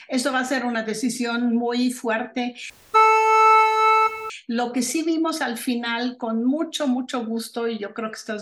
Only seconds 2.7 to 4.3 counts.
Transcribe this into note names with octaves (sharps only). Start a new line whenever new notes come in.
A4 E6